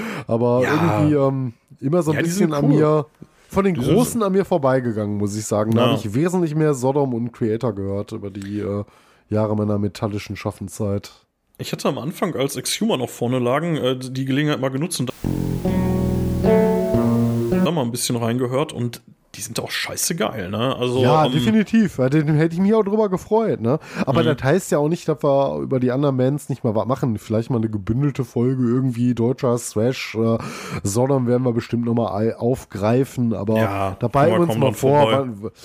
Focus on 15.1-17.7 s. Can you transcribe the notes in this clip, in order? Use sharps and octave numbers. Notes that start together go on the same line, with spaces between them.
F1
E1 F#3
F#3 G3 A3
A#2
F#3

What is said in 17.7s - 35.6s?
da mal ein bisschen reingehört und die sind auch scheiße geil, ne? Also, ja, ähm, definitiv. Ja, Den hätte ich mich auch drüber gefreut, ne? Aber Mhm. das heißt ja auch nicht, dass wir über die anderen Bands nicht mal was machen. Vielleicht mal eine gebündelte Folge irgendwie deutscher Thrash, äh, sondern werden wir bestimmt nochmal aufgreifen. Aber Ja, dabei wir uns mal vor, wann,